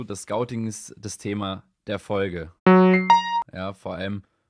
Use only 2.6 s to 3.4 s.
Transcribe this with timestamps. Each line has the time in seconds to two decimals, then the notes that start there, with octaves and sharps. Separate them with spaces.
2.66 F#3
2.94 C7
3.10 A#5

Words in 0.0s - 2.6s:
Das Scouting ist das Thema der Folge.